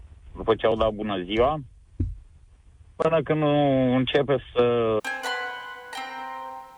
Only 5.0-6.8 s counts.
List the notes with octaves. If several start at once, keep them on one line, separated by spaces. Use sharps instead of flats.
C4 G#5
B4 F#5 B5 C6
C4 G5 A#5